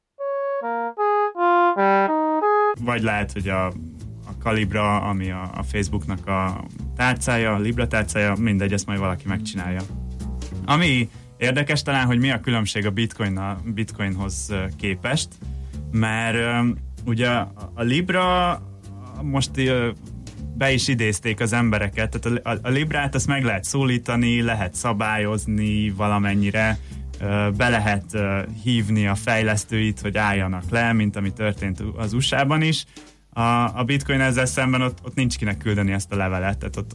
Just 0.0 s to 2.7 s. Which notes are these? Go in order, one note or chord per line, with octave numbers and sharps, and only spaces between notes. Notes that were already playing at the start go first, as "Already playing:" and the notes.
C#5
A#3
G#4
F4
G3
D#4
G#4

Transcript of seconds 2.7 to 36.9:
Vagy lehet, hogy a, a Calibra, ami a, a Facebooknak a tárcája, a Libra tárcája, mindegy, ezt majd valaki megcsinálja. Ami Érdekes talán, hogy mi a különbség a bitcoin bitcoinhoz képest, mert ugye a Libra most be is idézték az embereket, tehát a, a, a Librát azt meg lehet szólítani, lehet szabályozni valamennyire, be lehet hívni a fejlesztőit, hogy álljanak le, mint ami történt az USA-ban is, a, a bitcoin ezzel szemben ott, ott nincs kinek küldeni ezt a levelet, tehát ott,